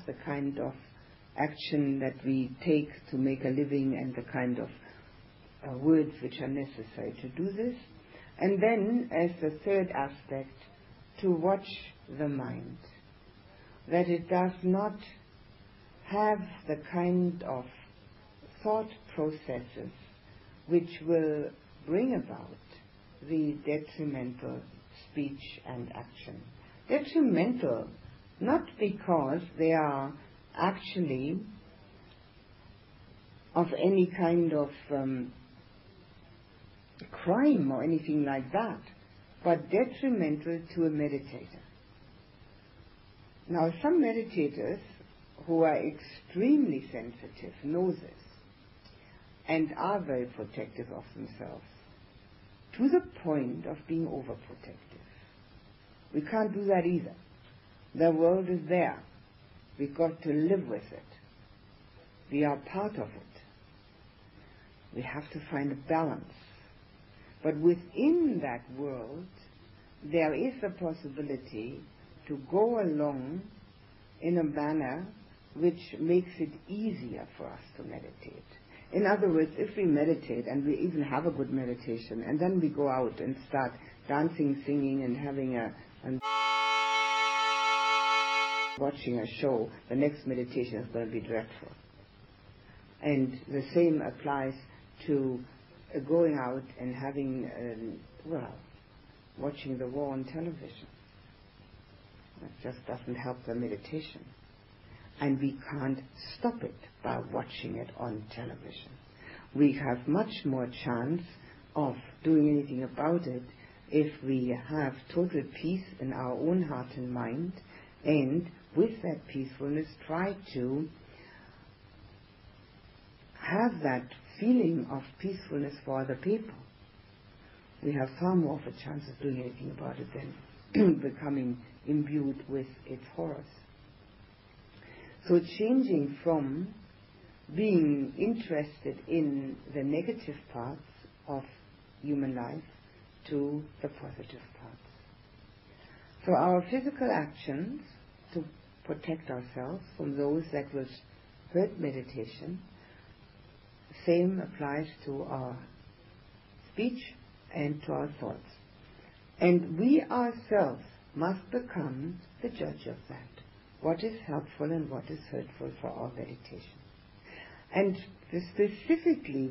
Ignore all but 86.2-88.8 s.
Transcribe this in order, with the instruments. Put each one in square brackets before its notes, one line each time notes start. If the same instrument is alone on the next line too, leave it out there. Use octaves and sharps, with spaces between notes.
[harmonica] C#4 A4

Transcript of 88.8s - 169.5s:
watching a show, the next meditation is going to be dreadful. And the same applies to uh, going out and having, um, well, watching the war on television. That just doesn't help the meditation. And we can't stop it by watching it on television. We have much more chance of doing anything about it if we have total peace in our own heart and mind and with that peacefulness try to have that feeling of peacefulness for other people. We have far more of a chance of doing anything about it than becoming imbued with its horrors. So changing from being interested in the negative parts of human life to the positive parts. So our physical actions to protect ourselves from those that will hurt meditation, same applies to our speech and to our thoughts. And we ourselves must become the judge of that. What is helpful and what is hurtful for our meditation. And specifically